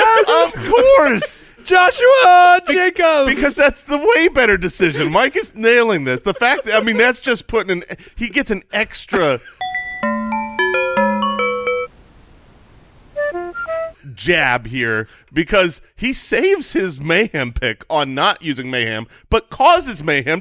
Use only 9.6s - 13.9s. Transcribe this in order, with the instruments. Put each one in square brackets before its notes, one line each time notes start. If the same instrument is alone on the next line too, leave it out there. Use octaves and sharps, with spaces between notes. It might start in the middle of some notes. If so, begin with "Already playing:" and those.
[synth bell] F#5
B6
A3
A5
F#4
C5
G#3
C#6
B4
B4
[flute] D5
F4
F6
E5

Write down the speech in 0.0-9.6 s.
Yes! Of course. Joshua Jacobs. because that's the way better decision. Mike is nailing this. The fact, that, I mean, that's just putting an. He gets an extra